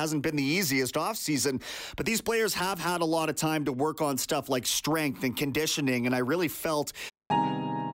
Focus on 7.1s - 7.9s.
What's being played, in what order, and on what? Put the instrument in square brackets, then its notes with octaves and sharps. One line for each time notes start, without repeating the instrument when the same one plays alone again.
[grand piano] C3 D#3 G3 B3 D#4 [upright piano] G#5 A#5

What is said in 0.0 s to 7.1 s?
hasn't been the easiest offseason, but these players have had a lot of time to work on stuff like strength and conditioning, and I really felt